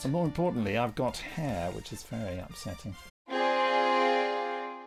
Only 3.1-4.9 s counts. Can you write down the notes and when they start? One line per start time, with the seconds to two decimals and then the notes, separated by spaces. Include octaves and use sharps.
3.31 C4 F4 G#4 D5